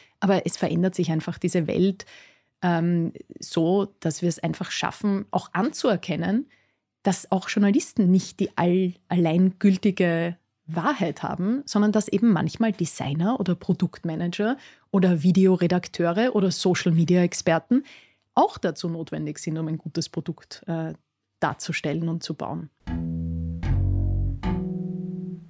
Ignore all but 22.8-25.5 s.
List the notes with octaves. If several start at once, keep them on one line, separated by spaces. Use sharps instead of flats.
E2
F#1 C#3
E3 F#3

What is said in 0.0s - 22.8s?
Aber es verändert sich einfach diese Welt ähm, so, dass wir es einfach schaffen, auch anzuerkennen, dass auch Journalisten nicht die all, alleingültige Wahrheit haben, sondern dass eben manchmal Designer oder Produktmanager oder Videoredakteure oder Social-Media-Experten auch dazu notwendig sind, um ein gutes Produkt äh, darzustellen und zu bauen.